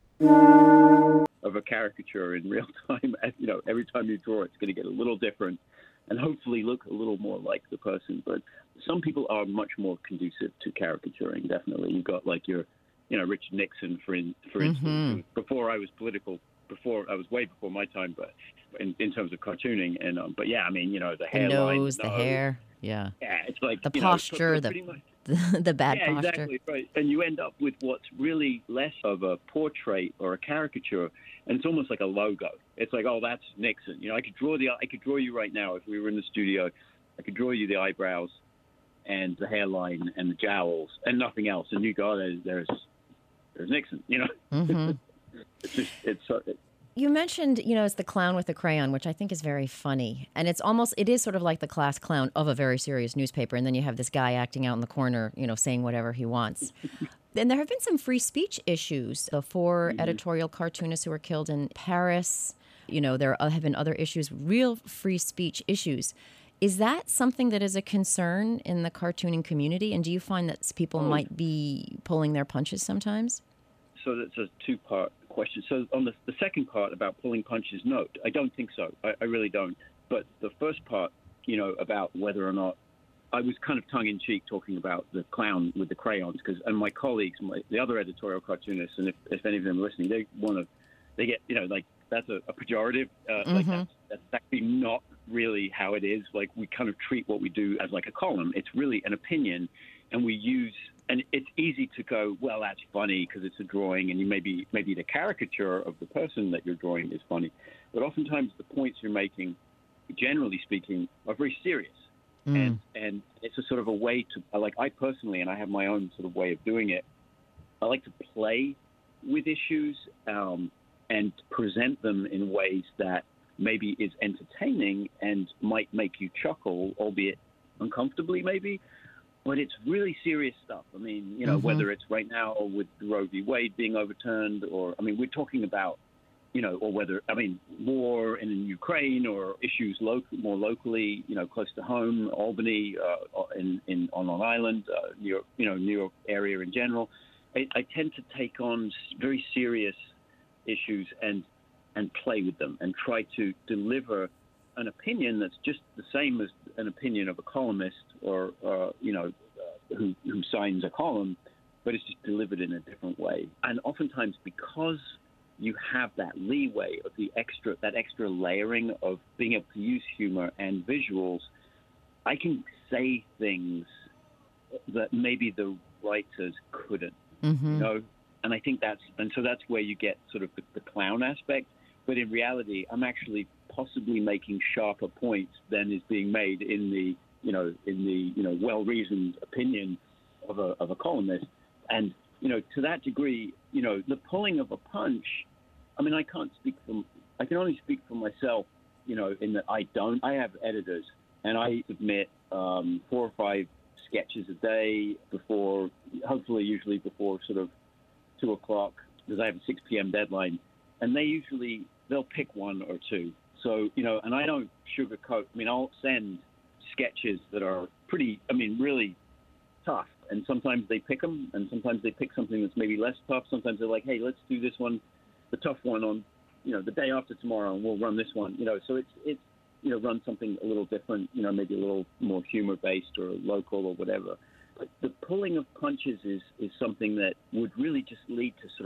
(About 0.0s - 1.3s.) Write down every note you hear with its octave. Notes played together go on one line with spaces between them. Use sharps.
D#3 D4 D#4